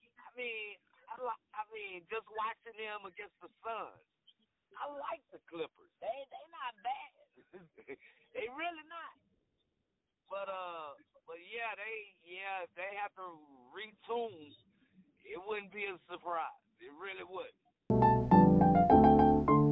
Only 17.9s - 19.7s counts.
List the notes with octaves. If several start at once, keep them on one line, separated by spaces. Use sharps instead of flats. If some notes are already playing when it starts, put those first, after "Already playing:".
Already playing: C2 B2 A3
A5
F2 D3 G3 B3 A5
G5
F5
D2 D3 A3 C4 G5
G5
G5
D3 A3 C6